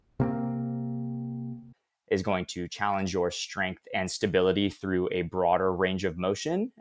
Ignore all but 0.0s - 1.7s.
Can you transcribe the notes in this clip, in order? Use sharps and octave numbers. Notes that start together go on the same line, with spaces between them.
C3 A#3 C4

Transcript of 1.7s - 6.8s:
is going to challenge your strength and stability through a broader range of motion.